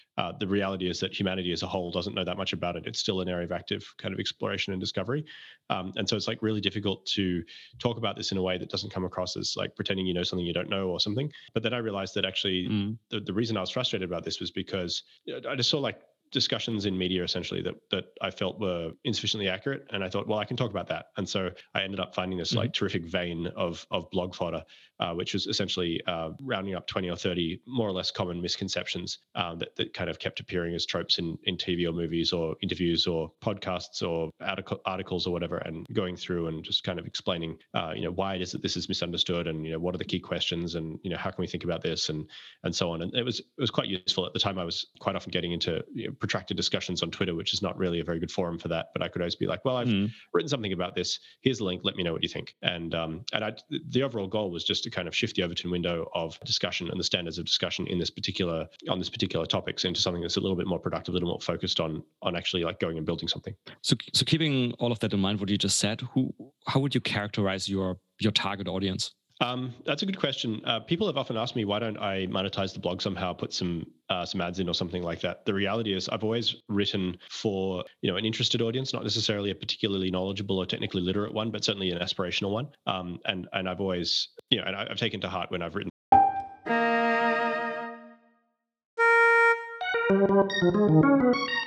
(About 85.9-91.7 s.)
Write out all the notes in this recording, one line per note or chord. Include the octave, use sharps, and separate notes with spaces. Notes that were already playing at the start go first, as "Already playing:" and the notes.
G5
A#3 D#5
A#4
F#5
A#4
G3
G3
A#6
F3
G#3
D#3
C#4
B3
C#6
A#5